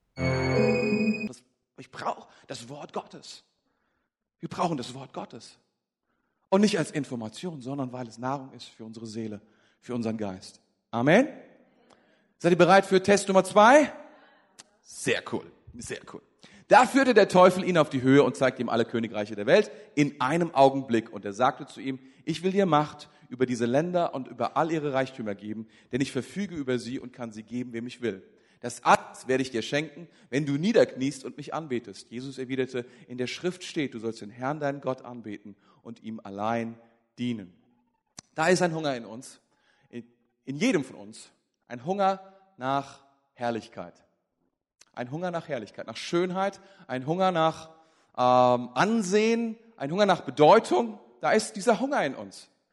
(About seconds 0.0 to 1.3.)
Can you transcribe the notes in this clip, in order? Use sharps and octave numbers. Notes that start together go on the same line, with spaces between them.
F2 C3 C#7
A3 G#4 B4 D#7
G#3 A3